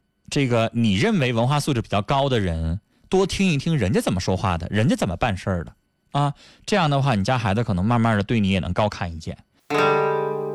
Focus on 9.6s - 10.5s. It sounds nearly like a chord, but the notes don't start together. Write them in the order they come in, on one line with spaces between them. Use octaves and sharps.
D3 G#3 G3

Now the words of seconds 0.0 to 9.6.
这个你认为文化素质比较高的人多听一听人家怎么说话的，人家怎么办事儿的啊。这样的话，你家孩子可能慢慢的对你也能高看一眼。